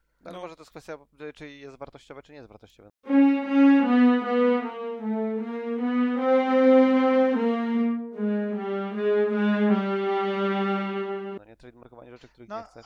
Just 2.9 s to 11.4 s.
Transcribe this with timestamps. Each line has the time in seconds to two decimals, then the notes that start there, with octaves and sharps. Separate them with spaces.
3.08 C#4
3.47 C#4
3.87 B3
4.25 B3
4.64 A#3
5.04 A3
5.42 A#3
5.81 B3
6.20 C4
7.38 A#3
8.15 G#3
8.54 G3
8.94 G#3
9.33 G#3
9.72 G3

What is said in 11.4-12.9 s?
No nie, trademarkowanie rzeczy, których No, nie chcesz.